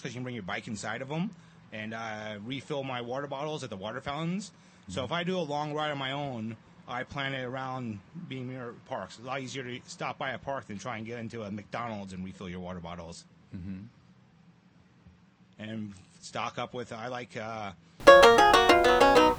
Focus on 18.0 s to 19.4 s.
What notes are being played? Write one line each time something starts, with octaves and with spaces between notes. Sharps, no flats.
F3 C#5
A#3 A#4
F3 G#4
A#3 F#4
B2 F4
F#3 B3
B2 C#4
F#3 B3 D#4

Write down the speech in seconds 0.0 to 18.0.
because you can bring your bike inside of them and uh, refill my water bottles at the water fountains. So if I do a long ride on my own, I plan it around being near parks. It's a lot easier to stop by a park than try and get into a McDonald's and refill your water bottles and stock up with I like uh,